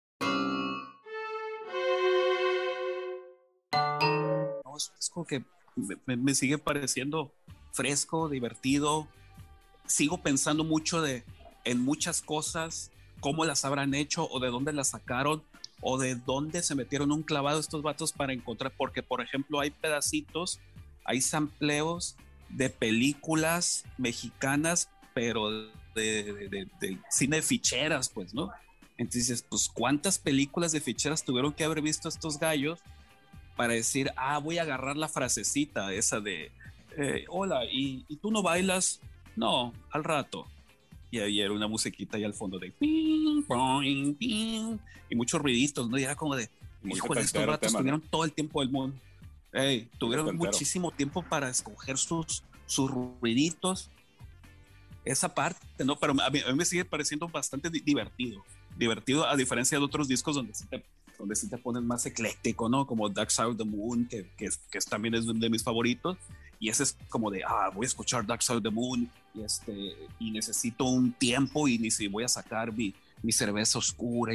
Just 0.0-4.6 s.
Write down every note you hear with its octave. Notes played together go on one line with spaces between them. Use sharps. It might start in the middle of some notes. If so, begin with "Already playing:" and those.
C2 C#4 B4 F5 C#6 D6 E6
A4
F#4 C5
D3 D4 F#5
D#3 F3 D#4 A4 A#5
C#5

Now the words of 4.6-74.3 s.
No, es un disco que me, me, sigue pareciendo fresco, divertido. Sigo pensando mucho de, en muchas cosas, cómo las habrán hecho o de dónde las sacaron o de dónde se metieron un clavado estos vatos para encontrar, porque por ejemplo hay pedacitos, hay sampleos de películas mexicanas, pero de, de, de, de cine de ficheras, pues, ¿no? Entonces, pues, ¿cuántas películas de ficheras tuvieron que haber visto estos gallos para decir, ah, voy a agarrar la frasecita esa de, eh, hola, ¿y, ¿y, tú no bailas? No, al rato. Y ahí era una musiquita ahí al fondo de ping, ping, ping, y muchos ruiditos, ¿no? Y era como de, híjole, estos ratos tema, tuvieron ¿no? todo el tiempo del mundo. Hey, tuvieron muchísimo tiempo para escoger sus, sus ruiditos. Esa parte, ¿no? Pero a mí, a mí me sigue pareciendo bastante divertido. Divertido, a diferencia de otros discos donde sí te, donde sí te pones más ecléctico, ¿no? Como Dark Side of the Moon, que, que, que también es de mis favoritos y ese es como de, ah, voy a escuchar Dark Side of the Moon y, este, y necesito un tiempo y ni si voy a sacar mi, mi cerveza oscura